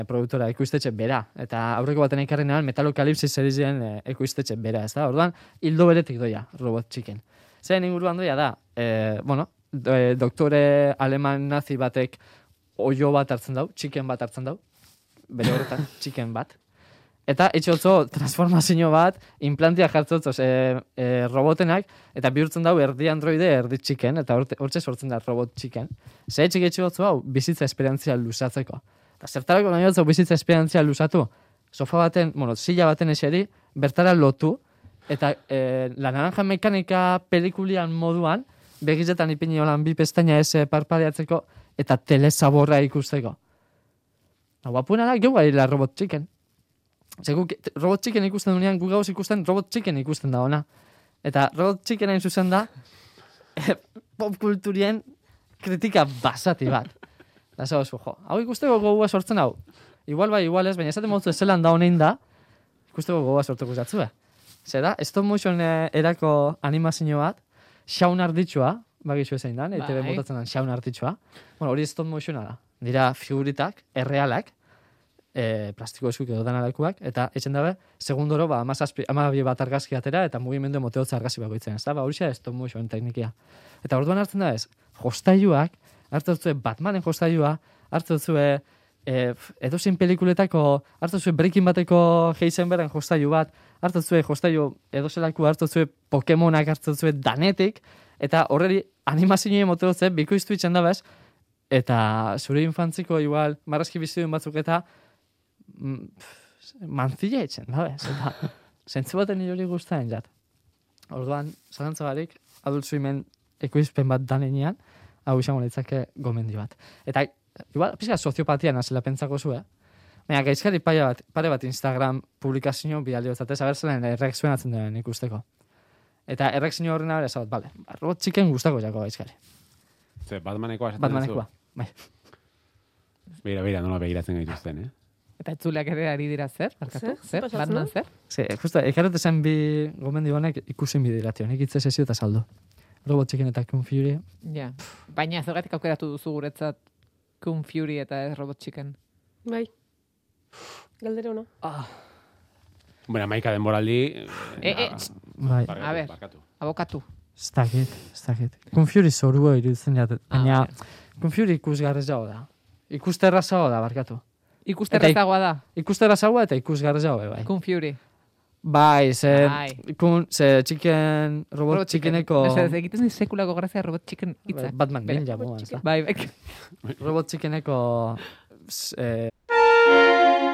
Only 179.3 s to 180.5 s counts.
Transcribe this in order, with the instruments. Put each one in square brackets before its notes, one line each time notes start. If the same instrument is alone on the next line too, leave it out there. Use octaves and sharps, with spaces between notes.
[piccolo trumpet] A#4 [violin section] A5
[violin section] C#4 F4